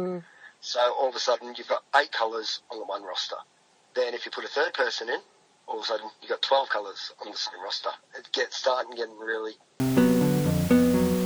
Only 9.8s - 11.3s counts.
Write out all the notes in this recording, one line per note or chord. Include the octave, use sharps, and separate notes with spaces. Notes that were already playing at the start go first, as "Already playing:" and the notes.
Already playing: C3
F#3 B3
D3
F2
F2 B3
F#3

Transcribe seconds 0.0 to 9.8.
Mm. So all of a sudden, you've got eight colours on the one roster. Then if you put a third person in, all of a sudden you've got 12 colours on the same roster. It gets starting getting really